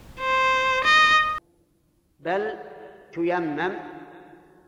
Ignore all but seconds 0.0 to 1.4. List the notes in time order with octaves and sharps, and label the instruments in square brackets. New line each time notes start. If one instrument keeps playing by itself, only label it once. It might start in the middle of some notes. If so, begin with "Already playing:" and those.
[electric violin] C5
D#5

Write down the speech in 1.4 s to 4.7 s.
بل تيمم